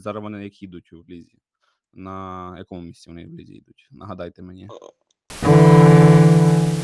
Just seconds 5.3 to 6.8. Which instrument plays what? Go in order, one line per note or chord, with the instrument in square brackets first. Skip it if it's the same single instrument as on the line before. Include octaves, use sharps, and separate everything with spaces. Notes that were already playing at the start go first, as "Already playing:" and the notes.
[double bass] D3 E3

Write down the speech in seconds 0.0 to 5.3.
Зараз вони як їдуть у лізі. На якому місці вони в лізі йдуть? Нагадайте мені.